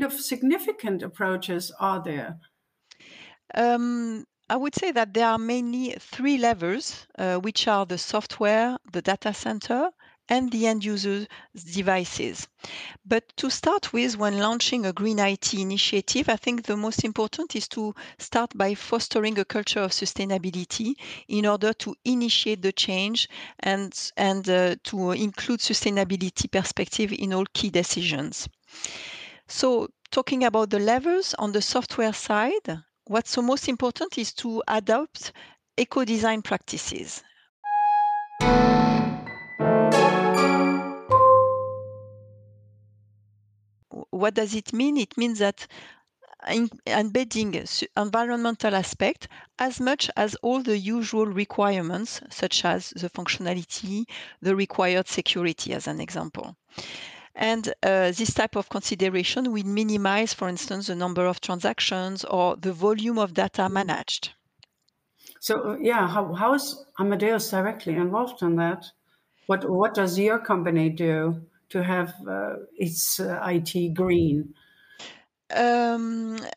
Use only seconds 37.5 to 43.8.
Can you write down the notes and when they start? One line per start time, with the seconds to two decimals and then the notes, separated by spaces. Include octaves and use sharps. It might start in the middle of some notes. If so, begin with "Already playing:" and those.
37.65 G#5
38.41 E1 D#2 A2 B3 A4
39.26 B6
39.59 D#3 F3 A3 A#3
39.92 F#3 A4 C#5 G#5
40.34 C#4 A4 D6 D7
41.09 G#2 C5 C6